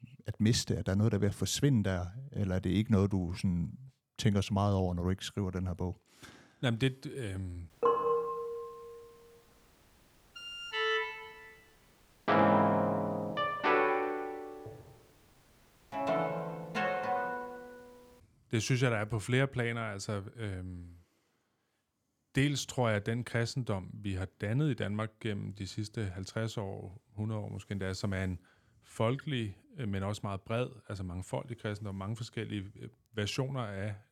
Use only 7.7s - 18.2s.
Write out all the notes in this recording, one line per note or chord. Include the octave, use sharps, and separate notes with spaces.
A#4 C6
F6
A4 B5
G#2 C#3 E3 A#3 C4 E4
D5
D4 F#4 G4 A4 B4 C#5
C#3 E4
D3 E3 F3 A3 A4 C5
F4 F#4 A4 C5 C#5 D#5
B3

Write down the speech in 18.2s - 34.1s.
det synes jeg, der er på flere planer. Altså, øh, dels tror jeg, at den kristendom, vi har dannet i Danmark gennem de sidste 50 år, 100 år måske endda, som er en folkelig, men også meget bred, altså mangfoldig kristendom, mange forskellige øh, versioner af